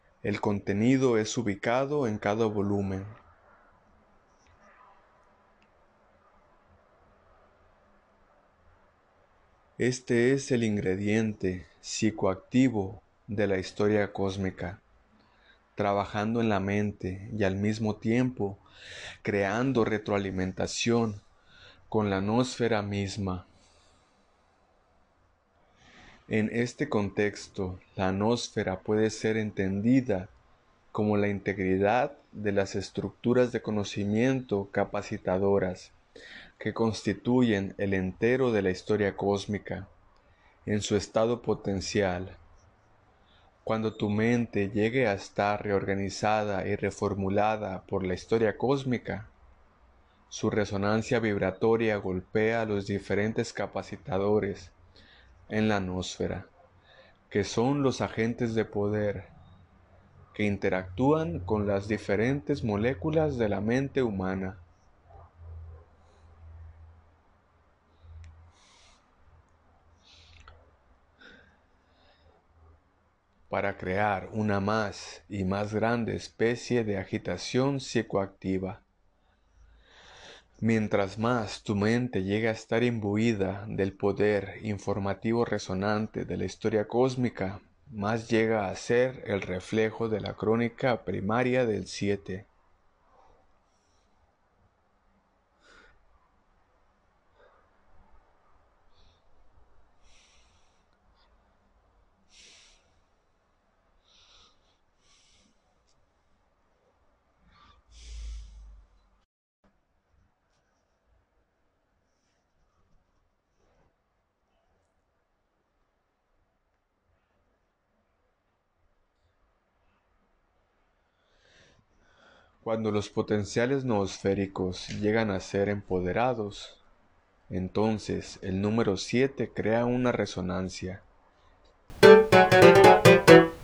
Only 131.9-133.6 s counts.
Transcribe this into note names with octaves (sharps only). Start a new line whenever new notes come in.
G3 A3
F#3 G#3
F#3
F3 G3
G3
F#3 G#3
F3 G3
E3 F#3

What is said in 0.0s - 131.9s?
el contenido es ubicado en cada volumen. Este es el ingrediente psicoactivo de la historia cósmica trabajando en la mente y al mismo tiempo creando retroalimentación con la nosfera misma. En este contexto, la nosfera puede ser entendida como la integridad de las estructuras de conocimiento capacitadoras que constituyen el entero de la historia cósmica en su estado potencial cuando tu mente llegue a estar reorganizada y reformulada por la historia cósmica, su resonancia vibratoria golpea los diferentes capacitadores en la atmósfera, que son los agentes de poder que interactúan con las diferentes moléculas de la mente humana para crear una más y más grande especie de agitación psicoactiva. Mientras más tu mente llega a estar imbuida del poder informativo resonante de la historia cósmica, más llega a ser el reflejo de la crónica primaria del 7. Cuando los potenciales noosféricos llegan a ser empoderados, entonces el número 7 crea una resonancia